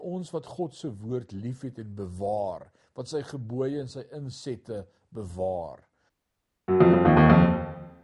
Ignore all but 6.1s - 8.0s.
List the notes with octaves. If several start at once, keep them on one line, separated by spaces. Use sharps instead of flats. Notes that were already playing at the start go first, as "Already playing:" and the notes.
F#2 F#3
F2 F3
F2 F3
D#2 D#3
D#2 D#3
F2 F3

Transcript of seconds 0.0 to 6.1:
ons wat God se woord liefhet en bewaar, wat sy gebooie en sy insette bewaar,